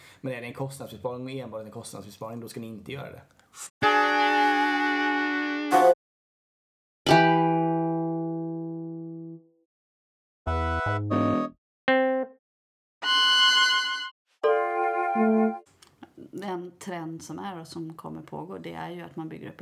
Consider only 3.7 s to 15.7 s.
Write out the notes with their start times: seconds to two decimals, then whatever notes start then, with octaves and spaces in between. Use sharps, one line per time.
3.83 D4 F#4 G#4 G#5
5.72 F3 F#4 F#5
7.06 E3 G4 B5
10.47 E2 B4 E5 F#5
10.86 G#2
11.11 E1 C#5 D#5
11.88 C4
13.04 C6 F#6
14.43 F4 A4 D5 G5 C6
15.16 A3